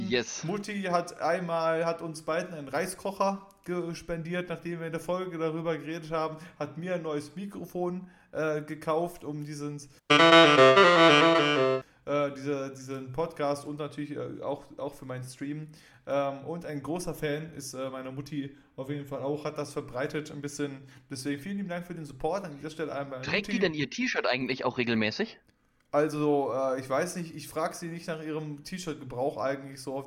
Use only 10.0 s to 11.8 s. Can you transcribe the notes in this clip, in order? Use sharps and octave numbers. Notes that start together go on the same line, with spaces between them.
D3
E3
E3
D3
C3
G3
F3
E3
D3
E3
E3
D3
C3